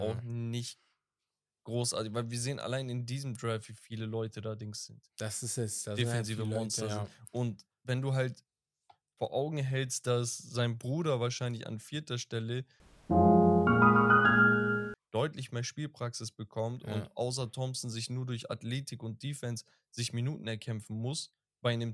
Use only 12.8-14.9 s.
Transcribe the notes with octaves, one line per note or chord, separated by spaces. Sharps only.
F#2 F3 G#3
A#2 G#3 C#6 F6
B5 D#6
C#6 F6
D#6 F#6
A#2 G#3 F6 G#6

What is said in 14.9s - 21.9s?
deutlich mehr Spielpraxis bekommt Ja. und außer Thompson sich nur durch Athletik und Defense sich Minuten erkämpfen muss, bei einem